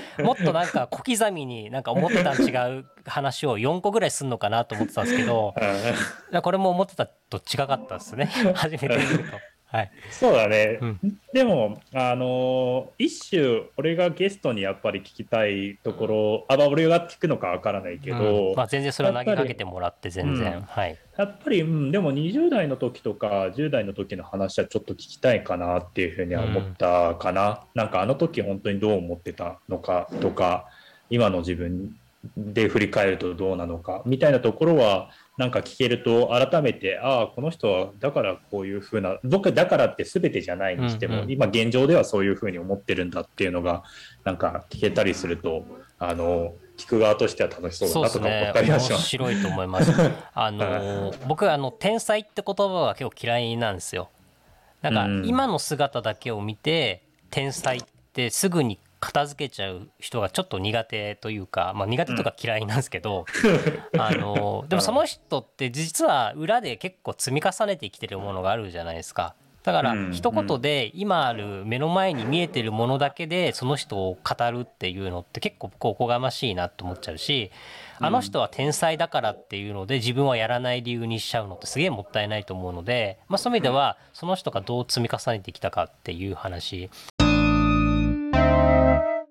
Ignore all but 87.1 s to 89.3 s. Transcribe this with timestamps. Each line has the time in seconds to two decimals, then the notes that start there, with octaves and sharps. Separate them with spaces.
87.20 A1 D4 D#6
88.33 D2 C4 D#4 E5